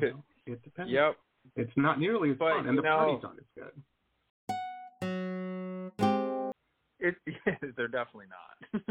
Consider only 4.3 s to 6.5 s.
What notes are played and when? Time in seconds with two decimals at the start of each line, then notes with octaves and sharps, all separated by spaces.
4.49 F#5
5.02 F#3
5.99 G#3 C4 G4